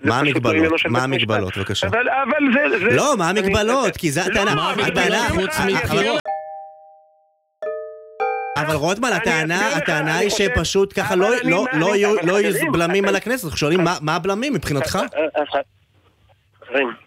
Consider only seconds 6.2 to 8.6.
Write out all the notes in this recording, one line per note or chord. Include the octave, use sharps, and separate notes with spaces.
D#5 G5
A4 D#5
A4 B4 G5 G#5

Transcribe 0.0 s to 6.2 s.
מה המגבלות? מה. המגבלות? בבקשה. אבל, אבל זה, זה... לא, מה המגבלות? כי זה לא, הטענה, מה המגבלות? הטענה, חוץ מבחירות?